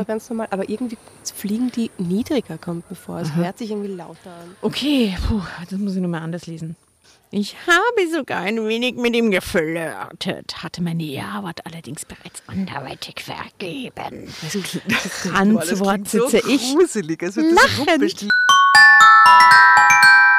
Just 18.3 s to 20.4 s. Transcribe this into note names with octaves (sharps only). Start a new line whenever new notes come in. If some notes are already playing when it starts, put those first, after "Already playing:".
Already playing: F#6
C#6
G#5 A6
E6
B5
B6
G6 A#6
G#5
D7
G6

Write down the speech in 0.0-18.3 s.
war ganz normal. Aber irgendwie fliegen die niedriger, kommt mir vor. Es hört sich irgendwie lauter an. Okay, puh, das muss ich nochmal anders lesen. Ich habe sogar ein wenig mit ihm geflirtet, hatte meine Ja-Wort allerdings bereits anderweitig vergeben. antwortete ich gruselig, als lachend.